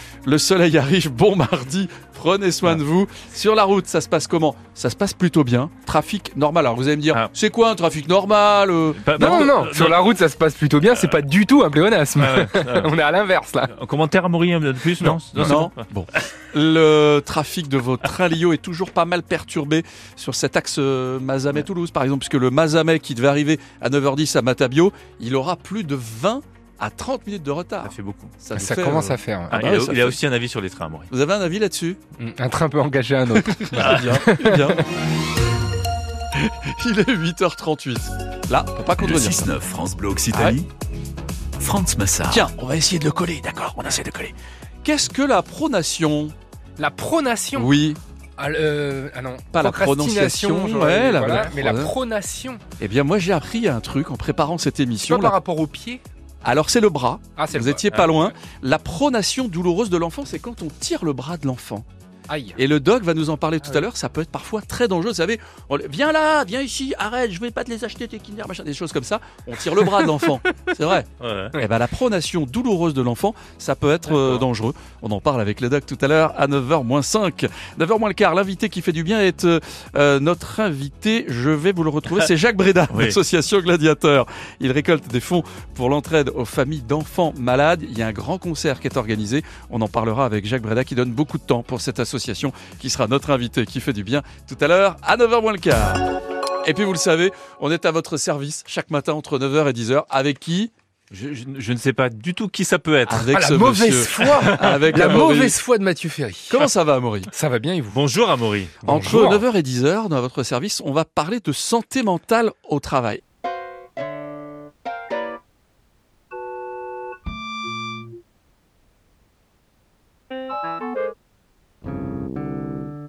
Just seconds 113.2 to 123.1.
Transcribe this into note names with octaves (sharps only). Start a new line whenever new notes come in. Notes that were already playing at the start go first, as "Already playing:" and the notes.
F#4 B4 C5 F5
D3 C#5 E5
A#4 C5 F5 G5
A#3 E4 G4 B4 C#5 D5
F#4 B4 A5
A3 D6
A#2
C4
D5 G#5 C6 E6
E3
B3 A4 G#5 C6 C#6
G#3 A4 A#4 C5 D6
G1 C2 F2 C#3
D3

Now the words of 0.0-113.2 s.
Le soleil arrive, bon mardi, prenez soin de vous. Sur la route, ça se passe comment? Ça se passe plutôt bien. Trafic normal. Alors vous allez me dire, Ah. c'est quoi un trafic normal euh? Pas- Non, pas- non, non. euh, Sur la route, ça se passe plutôt bien. C'est pas du tout un pléonasme. On est à l'inverse là. Un commentaire à un peu plus Non, Non. bon. Bon. Le trafic de votre train Lio est toujours pas mal perturbé sur cet axe euh, Mazamet-Toulouse, par exemple, puisque le Mazamet qui devait arriver à 9h10 à Matabio, il aura plus de 20 à 30 minutes de retard. Ça fait beaucoup. Ça, fait, commence euh, à faire. ouais. Ah, bah il ouais, a, ça il a aussi un avis sur les trains, Maury. Vous avez un avis là-dessus? Un train peut engager un autre. Ah, bien, bien. Il est 8h38. Là, on peut pas Le contredire. 6-9 France Bleu Occitanie. France Massard. Tiens, on va essayer de le coller, d'accord On essaie de coller. Qu'est-ce que la pronation? La pronation? Oui. Ah, euh, ah non. Pas la prononciation, ouais, voilà, la mais la pronation. Eh bien, moi, j'ai appris un truc en préparant cette émission. pas par rapport au pied Alors, c'est le bras. Ah, Vous le étiez bras. pas Ah, loin. La pronation douloureuse de l'enfant, c'est quand on tire le bras de l'enfant. Aïe. Et le doc va nous en parler tout Ah à l'heure. Ça peut être parfois très dangereux. Vous savez, on viens là, viens ici, arrête, je vais pas te les acheter tes Kinder, machin, des choses comme ça. On tire le bras de l'enfant. C'est vrai. Ouais. Eh ben, la pronation douloureuse de l'enfant, ça peut être euh, dangereux. On en parle avec le doc tout à l'heure à 9h-5. 9h moins le quart, l'invité qui fait du bien est euh, euh, notre invité. Je vais vous le retrouver. C'est Jacques Breda, Oui. l'association Gladiateur. Il récolte des fonds pour l'entraide aux familles d'enfants malades. Il y a un grand concert qui est organisé. On en parlera avec Jacques Breda qui donne beaucoup de temps pour cette association qui sera notre invité qui fait du bien tout à l'heure à 9h moins le quart. Et puis vous le savez, on est à votre service chaque matin entre 9h et 10h avec qui? Je, je- je ne sais pas du tout qui ça peut être. Avec Ah, ce la mauvaise monsieur. foi Avec La Amaury. mauvaise foi de Mathieu Ferry. Comment ça va, Amaury? Ça va bien et vous? Bonjour Amaury. Entre Bonjour. 9h et 10h, dans votre service, on va parler de santé mentale au travail.